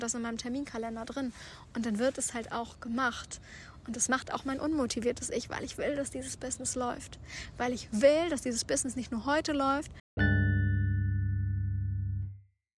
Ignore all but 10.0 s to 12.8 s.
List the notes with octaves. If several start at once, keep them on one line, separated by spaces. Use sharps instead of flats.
C#2 G2 F#6 A6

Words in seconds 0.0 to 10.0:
das in meinem Terminkalender drin und dann wird es halt auch gemacht. Und das macht auch mein unmotiviertes Ich, weil ich will, dass dieses Business läuft. Weil ich will, dass dieses Business nicht nur heute läuft,